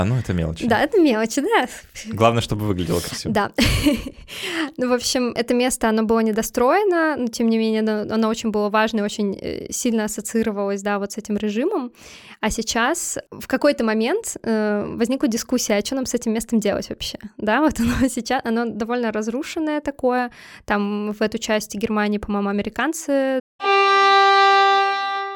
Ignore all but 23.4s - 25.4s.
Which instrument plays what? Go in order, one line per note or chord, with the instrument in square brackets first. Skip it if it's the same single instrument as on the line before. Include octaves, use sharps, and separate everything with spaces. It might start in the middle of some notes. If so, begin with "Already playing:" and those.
[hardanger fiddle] G4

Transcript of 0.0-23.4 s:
ну это мелочи. Да, это мелочи, да. Главное, чтобы выглядело красиво. Да. ну, в общем, это место, оно было недостроено, но тем не менее оно, очень было важно и очень э, сильно ассоциировалось, да, вот с этим режимом. А сейчас в какой-то момент э, возникла дискуссия, а что нам с этим местом делать вообще, да, вот оно сейчас, оно довольно разрушенное такое, там в эту часть Германии, по-моему, американцы,